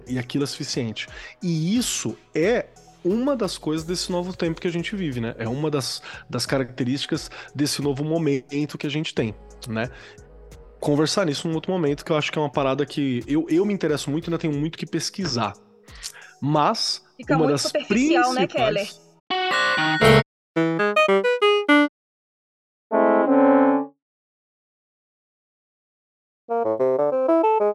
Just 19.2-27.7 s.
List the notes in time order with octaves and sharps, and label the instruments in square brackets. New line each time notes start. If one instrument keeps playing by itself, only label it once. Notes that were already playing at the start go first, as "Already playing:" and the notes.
[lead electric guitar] F#4
[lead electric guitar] C5 D5 [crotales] F#6 A#6 B6
[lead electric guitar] D#3
[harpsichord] C#2 A#2 G5 [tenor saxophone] A3 [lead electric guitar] A#4 E5 [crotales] C7 C#7
[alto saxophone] E3
G#3
D#5
G3
B4
G#4
D4
[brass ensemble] G#3 A3 C4 E4
D3 C4 C#4
[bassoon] A#3
A2
C3
D3
C4
E4
A4
G#3